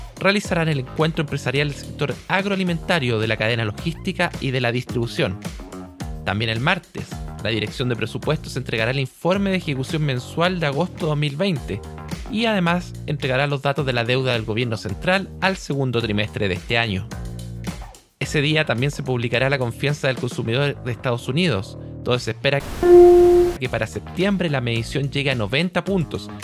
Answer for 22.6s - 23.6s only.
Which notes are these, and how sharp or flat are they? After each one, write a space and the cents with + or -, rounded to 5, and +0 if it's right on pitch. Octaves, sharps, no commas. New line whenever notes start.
F4 +15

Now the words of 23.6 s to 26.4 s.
que para septiembre la medición llegue a 90 puntos